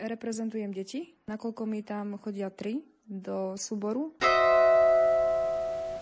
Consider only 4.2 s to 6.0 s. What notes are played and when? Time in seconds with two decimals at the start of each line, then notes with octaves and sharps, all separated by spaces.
4.21 F#4 C5 D#5 E5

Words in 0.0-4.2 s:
reprezentujem deti, nakoľko mi tam chodia tri do súboru